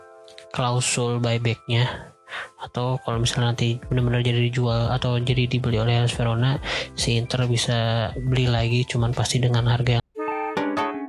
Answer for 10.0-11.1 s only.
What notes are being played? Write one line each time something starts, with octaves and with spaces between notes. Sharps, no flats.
D#4 A4
G5 A5
G#3 C#4 D4 G4 A#4 B4 D5
A3 E4 F#4 G#4 A4 C#5 D#6
C#4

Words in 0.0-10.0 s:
klausul buybacknya. Atau kalau misalnya nanti benar-benar jadi dijual atau jadi dibeli oleh Hellas Verona si Inter bisa beli lagi cuman pasti dengan harga